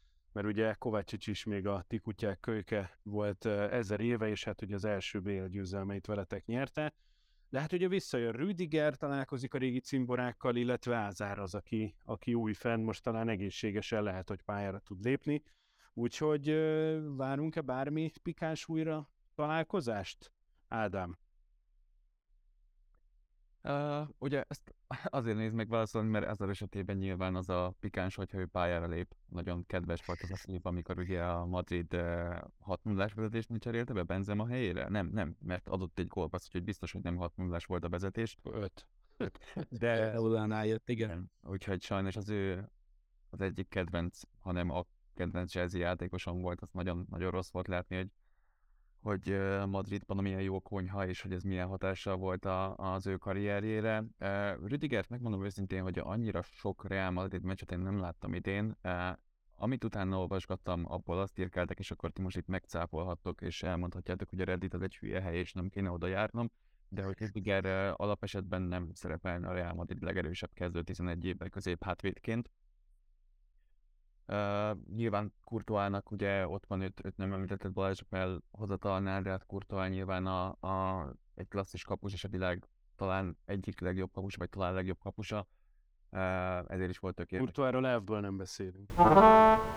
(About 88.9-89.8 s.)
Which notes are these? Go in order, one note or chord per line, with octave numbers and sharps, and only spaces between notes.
F3
A2
D#3
G3
A3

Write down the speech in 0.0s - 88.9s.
mert ugye Kovácsics is még a ti kutyák kölyke volt ezer éve, és hát ugye az első BL győzelmeit veletek nyerte. De hát ugye visszajön Rüdiger, találkozik a régi cimborákkal, illetve Ázár az, aki, aki új fenn, most talán egészségesen lehet, hogy pályára tud lépni. Úgyhogy várunk-e bármi pikáns újra találkozást? Ádám. Uh, ugye ezt azért néz meg válaszolni, mert ezzel esetében nyilván az a pikáns, hogyha ő pályára lép. Nagyon kedves volt az a szép, amikor ugye a Madrid 6 0 vezetést cserélte be Benzema helyére? Nem, nem, mert adott egy gólpassz, úgyhogy biztos, hogy nem 6 0 volt a vezetés. 5. De Eulánál jött, igen. Úgyhogy sajnos az ő az egyik kedvenc, hanem a kedvenc Chelsea játékosom volt, az nagyon, nagyon rossz volt látni, hogy hogy Madridban milyen jó konyha, és hogy ez milyen hatással volt a, az ő karrierjére. Rüdigert megmondom őszintén, hogy annyira sok Real Madrid meccset én nem láttam idén. Amit utána olvasgattam, abból azt írkáltak, és akkor ti most itt megcápolhattok, és elmondhatjátok, hogy a Reddit az egy hülye hely, és nem kéne oda járnom, de hogy Rüdiger alapesetben nem szerepelne a Real Madrid legerősebb kezdő 11 évvel közép hátvédként. Uh, nyilván Kurtoának ugye ott van, őt, őt nem említetted Balázs felhozatalnál, de hát Kurtoá nyilván a, a, egy klasszis kapus, és a világ talán egyik legjobb kapus, vagy talán legjobb kapusa. Uh, ezért is volt tökéletes. Kurtoáról elfből nem beszélünk.